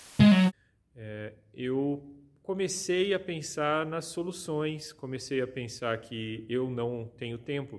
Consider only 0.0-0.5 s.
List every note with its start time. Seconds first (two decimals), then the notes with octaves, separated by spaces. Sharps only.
0.20 G#3
0.31 F#3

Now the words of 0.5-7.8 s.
é, eu comecei a pensar nas soluções, comecei a pensar que eu não tenho tempo